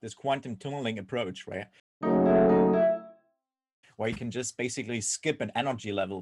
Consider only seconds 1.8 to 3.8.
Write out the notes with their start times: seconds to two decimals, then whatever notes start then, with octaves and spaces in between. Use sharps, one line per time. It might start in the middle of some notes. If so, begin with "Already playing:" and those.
2.02 D#2 C#3 F#3 A3 D#4
2.26 E4
2.49 D#4
2.73 E4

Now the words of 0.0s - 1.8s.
this quantum tunneling approach right?